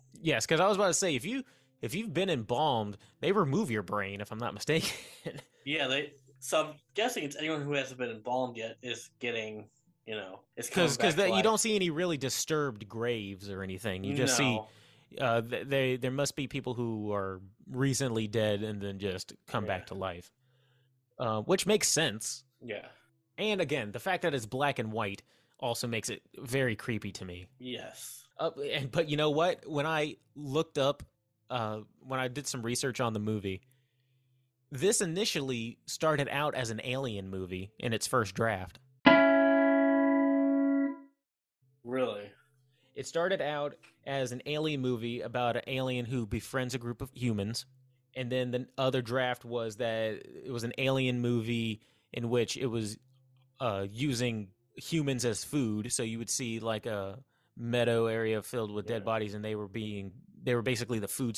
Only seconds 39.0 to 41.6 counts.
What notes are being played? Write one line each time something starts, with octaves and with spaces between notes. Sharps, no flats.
C#4 E4